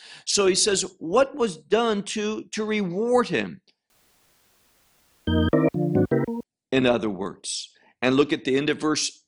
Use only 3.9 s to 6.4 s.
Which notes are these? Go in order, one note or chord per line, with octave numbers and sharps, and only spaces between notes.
F2 A#3 D#4 G6
D#3 C4 E4 A#4 D5
D3 F3
G#2 D#3 F#3 C4 D4 F#4
C#3 A#3 E4 G4 A#4 B4
A#3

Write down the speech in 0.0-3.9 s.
So he says, what was done to, to reward him?